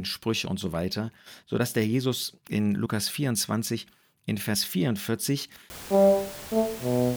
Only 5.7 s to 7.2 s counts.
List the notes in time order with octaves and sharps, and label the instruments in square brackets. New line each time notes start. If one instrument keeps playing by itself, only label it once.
[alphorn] G3
A3
B2